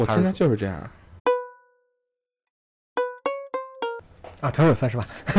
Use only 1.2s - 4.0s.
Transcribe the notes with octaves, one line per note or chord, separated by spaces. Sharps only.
B4
B4
C#5
C5
A#4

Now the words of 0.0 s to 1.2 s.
我现在就是这样